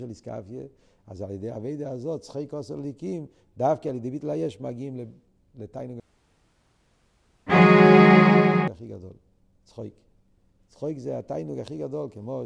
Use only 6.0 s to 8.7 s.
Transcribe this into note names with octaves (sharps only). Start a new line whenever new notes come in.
D#3 F3 F#3 G#3 F#4 G#4